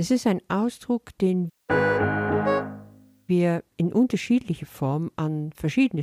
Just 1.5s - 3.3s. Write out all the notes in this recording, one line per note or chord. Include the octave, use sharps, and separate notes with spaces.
G#1 G#2 G#3 B4
G#1 G#2 G#3
G#1 G#2 G#3
C#5